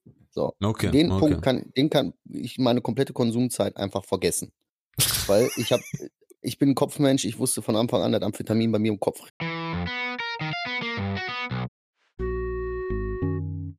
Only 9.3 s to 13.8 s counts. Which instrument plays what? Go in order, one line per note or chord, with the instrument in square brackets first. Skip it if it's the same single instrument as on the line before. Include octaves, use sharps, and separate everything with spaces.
[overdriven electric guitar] E3
F2
B3
A#4
D#3
F5
B3
A#3
G2
F#4
B3
B1
[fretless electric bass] A#1 [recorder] F#4
[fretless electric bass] G#1
F#2 D#3 C#4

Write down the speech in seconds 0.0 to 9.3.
So. Okay, den okay. Punkt kann, den kann ich meine komplette Konsumzeit einfach vergessen. Weil ich habe, ich bin ein Kopfmensch, ich wusste von Anfang an, dass Amphetamin bei mir im Kopf